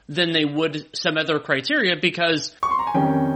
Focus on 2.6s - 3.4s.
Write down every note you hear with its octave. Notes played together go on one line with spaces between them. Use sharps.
C#6
C6
A#5
G#5
F2 D#3 G3 C#4 G5